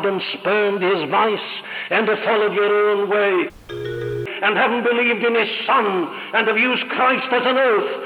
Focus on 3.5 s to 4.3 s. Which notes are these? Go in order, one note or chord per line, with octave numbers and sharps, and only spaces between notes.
B2 F4 G#4
F#4 A#4
B2 F4 G#4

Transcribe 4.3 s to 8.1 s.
and haven't believed in His Son, and have used Christ as an oath,